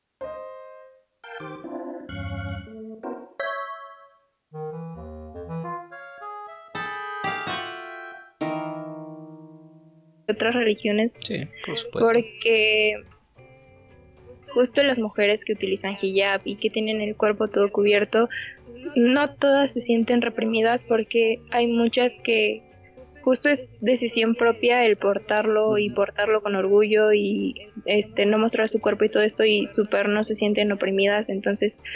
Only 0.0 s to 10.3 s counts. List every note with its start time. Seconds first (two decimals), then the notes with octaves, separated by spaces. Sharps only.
0.21 C5 D#5
1.24 A#4 F5 G5 A5 G6
1.40 D#3 G4 C5 D6
1.64 C4 D4 E4 F4
2.09 E2 G2 C#4 F5 C#6 F#6
2.67 A3
3.03 B3 C#4 E4 F#4 A#4 C5
3.40 C#5 E5 G6
4.53 D#3
4.72 E3
4.96 D#2
5.34 F2
5.47 E3
5.64 F4
5.91 C#5 F5
6.21 G#4
6.48 E5
6.75 G#4 A4 G5 B5
7.24 G4 F5
7.47 F4 F#4 E5 G5
8.41 D#3 E3 A#4